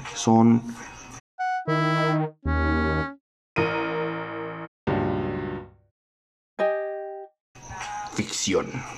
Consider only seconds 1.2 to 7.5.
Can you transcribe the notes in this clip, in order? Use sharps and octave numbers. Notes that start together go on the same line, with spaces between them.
F#5
D#3 E4
D#2 C#4
A1 A#4 D#7
C#2 G2 A#2 F#3
G4 D#5 G5 G#5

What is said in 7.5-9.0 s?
ficción.